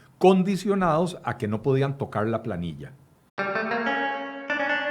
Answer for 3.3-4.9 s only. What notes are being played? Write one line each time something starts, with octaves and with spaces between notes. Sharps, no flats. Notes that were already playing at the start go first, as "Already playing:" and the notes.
G3
A3
A#3
C#4
D4
C#4
D4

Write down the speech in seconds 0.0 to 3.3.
condicionados a que no podían tocar la planilla.